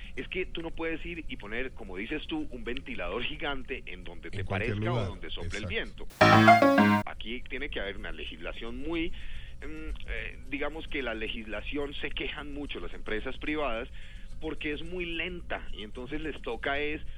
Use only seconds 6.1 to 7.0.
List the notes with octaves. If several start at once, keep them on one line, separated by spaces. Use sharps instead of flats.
A1
A2
F5
C#4
G#2